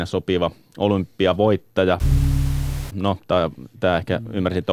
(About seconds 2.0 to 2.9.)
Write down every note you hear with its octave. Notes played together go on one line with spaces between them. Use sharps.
D1 C#3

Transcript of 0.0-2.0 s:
sopiva olympiavoittaja.